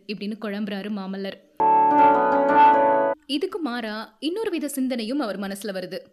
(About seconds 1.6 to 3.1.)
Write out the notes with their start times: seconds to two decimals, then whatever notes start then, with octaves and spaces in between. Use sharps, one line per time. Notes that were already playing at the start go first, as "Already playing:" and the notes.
Already playing: D3 F#3 A3 E4
1.91 D4
1.98 D3 F#3 A3 C#4
2.14 B3
2.32 C#4
2.48 C#3 E3 A3 D4
2.65 B4
2.73 C#5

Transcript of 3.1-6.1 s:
இதுக்கு மாறா இன்னொரு வித சிந்தனையும் அவர் மனசுல வருது.